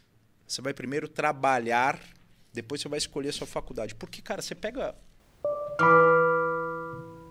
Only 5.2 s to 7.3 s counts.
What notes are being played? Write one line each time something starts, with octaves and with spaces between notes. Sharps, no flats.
D5
E3 B5 D6 F6